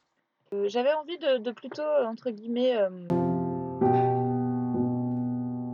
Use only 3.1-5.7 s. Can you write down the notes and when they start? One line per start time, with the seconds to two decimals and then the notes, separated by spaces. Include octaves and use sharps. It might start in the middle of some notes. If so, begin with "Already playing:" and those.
Already playing: C3 F3
3.81 B2 G4
4.74 B2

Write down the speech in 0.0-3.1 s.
J'avais envie de, plutôt, entre guillemets,